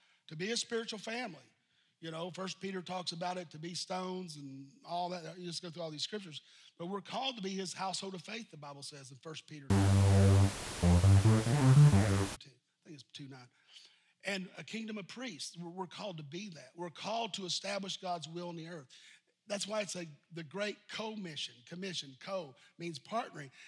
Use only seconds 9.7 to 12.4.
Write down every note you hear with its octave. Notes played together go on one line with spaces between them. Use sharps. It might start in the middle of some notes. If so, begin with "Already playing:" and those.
Already playing: G2
F2
G2
A2
A#2
D3
C3
D3
G2
A2
G2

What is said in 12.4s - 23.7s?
2. I think it's 2 9. And a kingdom of priests. We're called to be that. We're called to establish God's will in the earth. That's why it's a, the great co-mission. Commission, co means partnering.